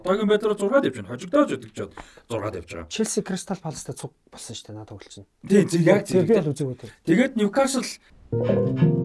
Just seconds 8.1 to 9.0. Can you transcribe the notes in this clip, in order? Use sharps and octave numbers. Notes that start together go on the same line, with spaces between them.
A#2 A#4
B4
G3 A#3 C5
B4
C3
F3 A#3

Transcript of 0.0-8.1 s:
Одоогийн байдлаар 6-д явж байна. Хожигдоож өдөгчөөд 6-д явж байгаа. Челси Crystal Palace-тай цуг болсон шүү дээ наа тоглолч нь. Тийм зөв яг зөв. би л үзээгүй тэр. Тэгээд Newcastle